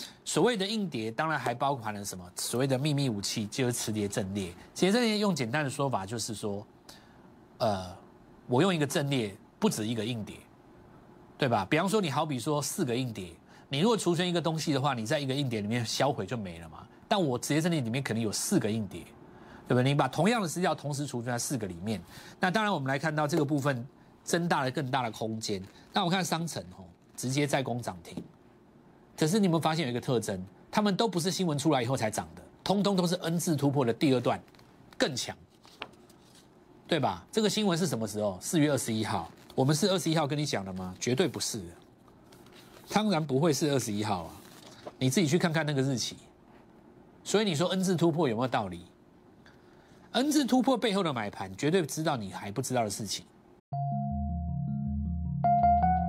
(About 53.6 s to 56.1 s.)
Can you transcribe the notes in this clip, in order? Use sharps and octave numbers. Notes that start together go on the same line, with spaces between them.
C#3 F5
G#3
D#2
F3
C#3
G#3
D#2
F3
C#3
G#3 F5
D#2 F5
F3 F#5